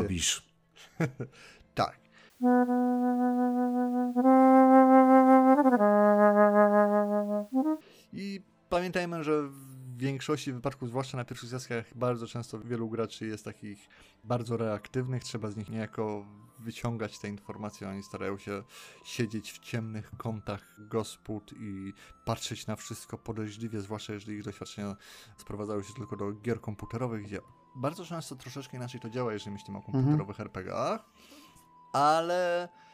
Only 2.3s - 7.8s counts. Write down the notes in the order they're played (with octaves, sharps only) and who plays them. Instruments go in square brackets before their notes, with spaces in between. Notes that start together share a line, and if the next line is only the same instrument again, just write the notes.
[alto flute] B3
B3
B3
C4
D4
C4
B3
G#3
C4
D#4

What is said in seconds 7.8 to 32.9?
I pamiętajmy, że w większości wypadków, zwłaszcza na pierwszych sesjach, bardzo często wielu graczy jest takich bardzo reaktywnych, trzeba z nich niejako wyciągać te informacje, oni starają się siedzieć w ciemnych kątach gospod i patrzeć na wszystko podejrzliwie, zwłaszcza jeżeli ich doświadczenia sprowadzają się tylko do gier komputerowych, gdzie bardzo często troszeczkę inaczej to działa, jeżeli myślimy o komputerowych RPGach, ale